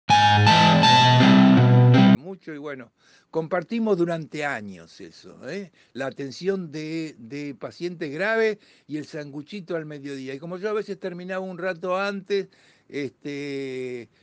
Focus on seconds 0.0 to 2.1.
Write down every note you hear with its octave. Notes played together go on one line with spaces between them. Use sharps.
G#2 G#5
E3 G#3 A5
B2 A5
G3 C4
B2
G3 C4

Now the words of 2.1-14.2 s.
mucho, y bueno, compartimos durante años eso, ¿eh? la atención de, pacientes graves y el sanguchito al mediodía. Y como yo a veces terminaba un rato antes, este,